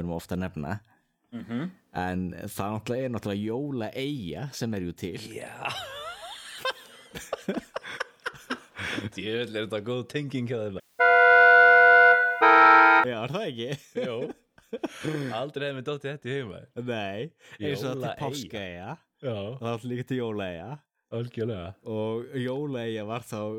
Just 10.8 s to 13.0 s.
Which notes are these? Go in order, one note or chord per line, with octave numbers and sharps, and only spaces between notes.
B4 F5
E4 A4 A#4 G5 D#6